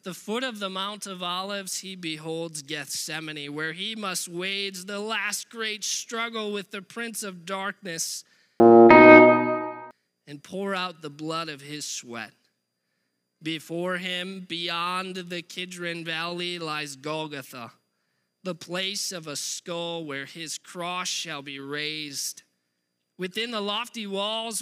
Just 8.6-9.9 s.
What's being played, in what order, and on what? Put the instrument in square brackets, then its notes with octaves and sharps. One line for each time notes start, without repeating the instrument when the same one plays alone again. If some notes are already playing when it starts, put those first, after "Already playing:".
Already playing: [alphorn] A#2
[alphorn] B2 [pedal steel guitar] D#4